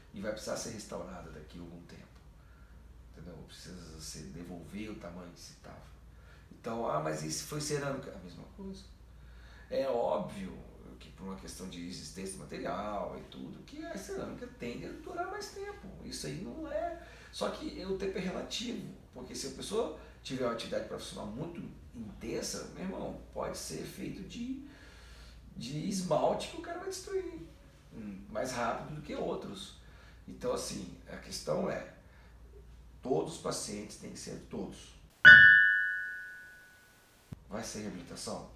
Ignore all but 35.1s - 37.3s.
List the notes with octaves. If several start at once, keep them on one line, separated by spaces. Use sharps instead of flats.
F#6 G#6 A6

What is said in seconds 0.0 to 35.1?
e vai precisar ser restaurada daqui a algum tempo. Entendeu? Precisa se devolver o tamanho que se estava. Então, ah, mas se foi cerâmica? A mesma coisa. É óbvio que por uma questão de existência material e tudo, que a cerâmica tende a durar mais tempo. Isso aí não é. Só que o tempo é relativo, porque se a pessoa tiver uma atividade profissional muito intensa, meu irmão, pode ser feito de, de esmalte que o cara vai destruir mais rápido do que outros. Então, assim, a questão é: todos os pacientes têm que ser todos.